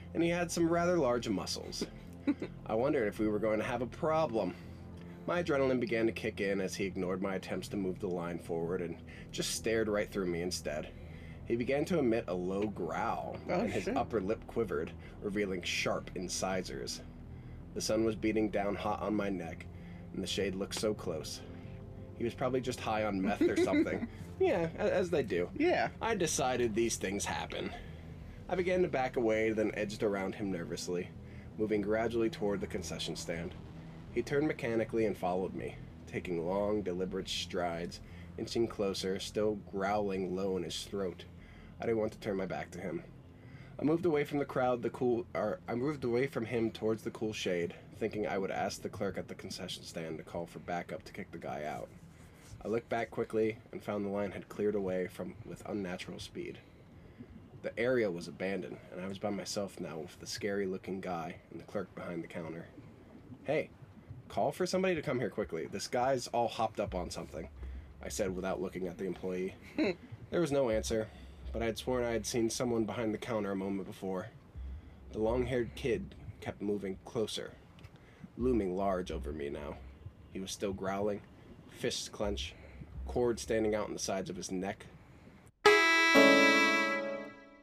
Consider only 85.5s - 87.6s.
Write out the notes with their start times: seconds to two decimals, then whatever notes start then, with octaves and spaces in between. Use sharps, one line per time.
85.66 E4 F#4 G#4
86.15 D3 G#3 A3 C#4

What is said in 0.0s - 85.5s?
and he had some rather large muscles. I wondered if we were going to have a problem. My adrenaline began to kick in as he ignored my attempts to move the line forward and just stared right through me instead. He began to emit a low growl, Oh, and his shit. upper lip quivered, revealing sharp incisors. The sun was beating down hot on my neck, and the shade looked so close. He was probably just high on meth or something. yeah, as they do. Yeah. I decided these things happen. I began to back away, then edged around him nervously, moving gradually toward the concession stand. He turned mechanically and followed me, taking long, deliberate strides, inching closer, still growling low in his throat. I didn't want to turn my back to him. I moved away from the crowd, the cool, or I moved away from him towards the cool shade, thinking I would ask the clerk at the concession stand to call for backup to kick the guy out. I looked back quickly and found the line had cleared away from with unnatural speed. The area was abandoned, and I was by myself now with the scary-looking guy and the clerk behind the counter. Hey, call for somebody to come here quickly. This guy's all hopped up on something, I said without looking at the employee. there was no answer, but I had sworn I had seen someone behind the counter a moment before. The long-haired kid kept moving closer, looming large over me now. He was still growling, fists clenched, cords standing out on the sides of his neck.